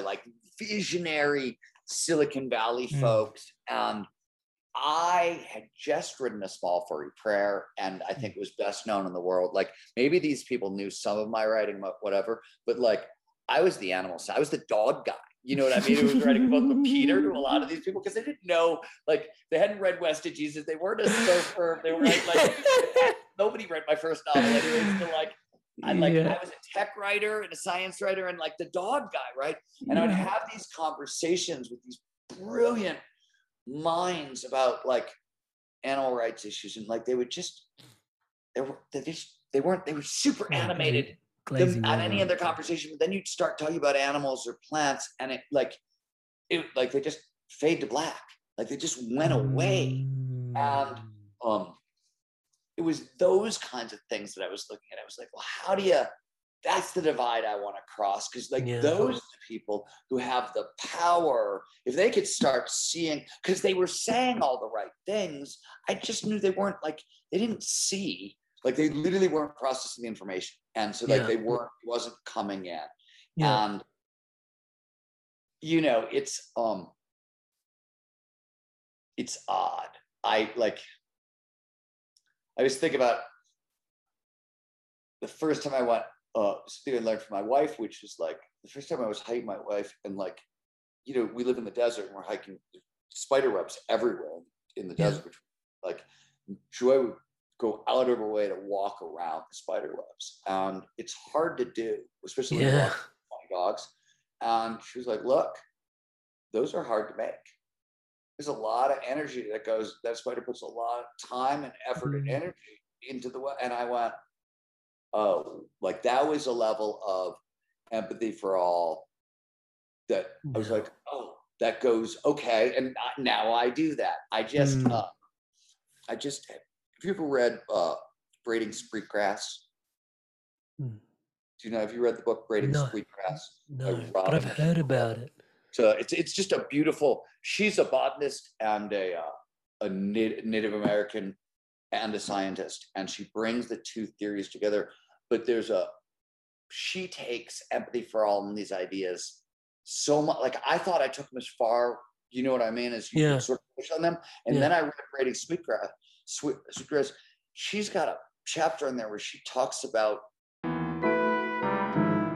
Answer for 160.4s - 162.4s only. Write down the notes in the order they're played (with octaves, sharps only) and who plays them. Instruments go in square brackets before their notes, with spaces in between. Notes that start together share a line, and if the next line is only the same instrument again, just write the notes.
[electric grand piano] D#2 E3 B3
[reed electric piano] A3 E4 F#4 [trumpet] B4 [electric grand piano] B6 D7
[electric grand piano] C#2 A#5 [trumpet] G3
[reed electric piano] G#2 D#3 F3 [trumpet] E4